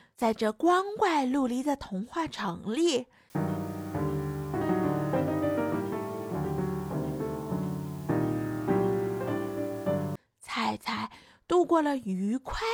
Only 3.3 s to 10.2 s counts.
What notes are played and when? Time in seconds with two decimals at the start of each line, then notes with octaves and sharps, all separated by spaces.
3.35 G2 D#3 F#3 D#4
3.94 D#2 D3 G3
4.54 A2 G3 F#4
4.61 D#4
4.69 F#3 F#4
4.83 D3 D4
5.13 G2 D#3 G3 C4 C5
5.28 D#4 D#5
5.42 D4 D5
5.57 A#3 A#4
5.72 A2 G3 A#3 A#4
5.92 A3 A4
6.31 D#2 D3 F#3 F#4
6.44 G4
6.58 F#3 F#4
6.90 D2 C3 D#3 G3
7.20 A3 A4
7.50 F#2 D3 F#3
8.09 C2 A#2 D#3 G3 D#4
8.68 C2 A#2 F#3 G3 G4
9.21 C5
9.27 A2 D4 D5
9.32 G3
9.56 D4 D5
9.86 G2 D3 F#3 D4 D5